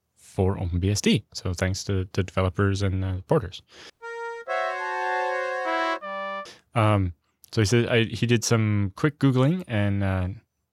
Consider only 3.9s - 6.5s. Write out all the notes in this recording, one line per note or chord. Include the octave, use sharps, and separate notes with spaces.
A#4
F#4 C5 C#5 E5
A5
E4
G3 D5